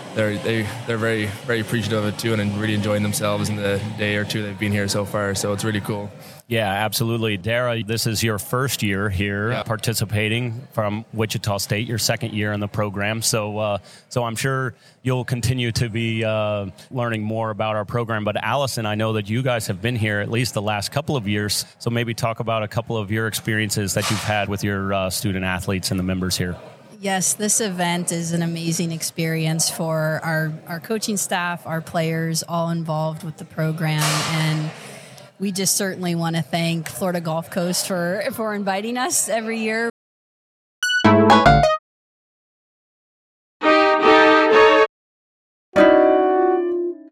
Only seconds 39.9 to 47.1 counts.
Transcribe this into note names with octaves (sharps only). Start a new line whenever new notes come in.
F#6
G#2 A3 E4
B4 C#5 G#5
A1 D3 F5 F#5
D#5
D#4 G4
D#4 G4 A4
D#4 A4 C#5
C#4 D#4 E4 F#4 D5 D#5
F4